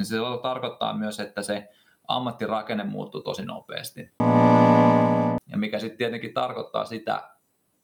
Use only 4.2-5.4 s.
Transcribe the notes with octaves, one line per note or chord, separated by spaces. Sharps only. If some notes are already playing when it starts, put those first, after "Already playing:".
Already playing: A#2 F3 G#3 B3 D4